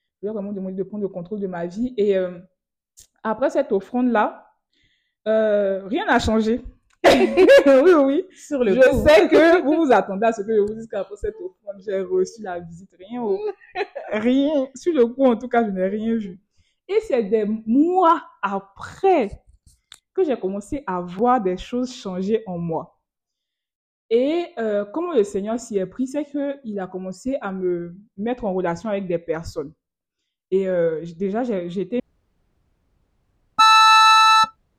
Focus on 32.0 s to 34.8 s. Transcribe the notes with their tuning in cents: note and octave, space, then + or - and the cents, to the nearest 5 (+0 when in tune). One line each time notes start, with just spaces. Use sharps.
A5 +0 E6 +0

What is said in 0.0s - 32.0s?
Je lui ai vraiment demandé de prendre le contrôle de ma vie. Et euh, après cette offrande-là, euh, rien n'a changé. oui, oui. Sur le Je coup. sais que vous vous attendez à ce que je vous dise qu'après cette offrande, j'ai reçu la visite. Rien, au- rien. Sur le coup, en tout cas, je n'ai rien vu. Et c'est des mois après que j'ai commencé à voir des choses changer en moi. Et euh, comment le Seigneur s'y est pris, c'est que il a commencé à me mettre en relation avec des personnes. Et euh, déjà, j'ai été